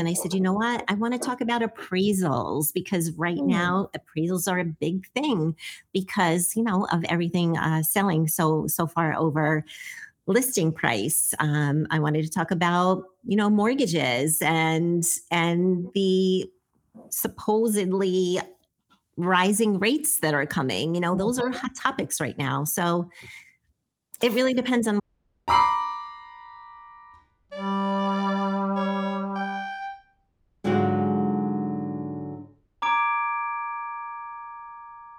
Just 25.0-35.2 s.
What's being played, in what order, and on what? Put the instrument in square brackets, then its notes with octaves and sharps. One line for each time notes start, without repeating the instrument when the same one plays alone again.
[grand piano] A#5 B5 D6 C7 F#7
[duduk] G3 [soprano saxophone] D5
[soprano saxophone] C#5
G5
[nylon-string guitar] G#2 D3 F#3 G#3 F4 F#4
[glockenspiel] A#5 D6 G#6 D7